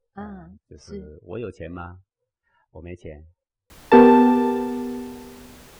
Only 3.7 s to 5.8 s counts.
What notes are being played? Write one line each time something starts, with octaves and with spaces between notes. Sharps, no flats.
B3 G4 A#4 A5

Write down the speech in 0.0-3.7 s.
啊嗯就是我有钱吗？我没钱。